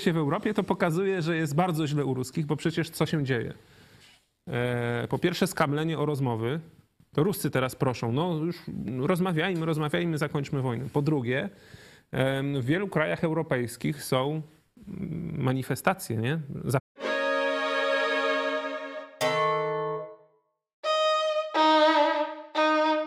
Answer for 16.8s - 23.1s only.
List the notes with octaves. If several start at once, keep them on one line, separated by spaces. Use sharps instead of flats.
C#4 A#4 C#5 D#5
D#3 E3 A4 B4
D#5
D#4
D#4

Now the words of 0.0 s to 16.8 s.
się w Europie, to pokazuje, że jest bardzo źle u ruskich, bo przecież co się dzieje? E, po pierwsze, skamlenie o rozmowy. To Ruscy teraz proszą, no już rozmawiajmy, rozmawiajmy, zakończmy wojnę. Po drugie, w wielu krajach europejskich są manifestacje, nie? Za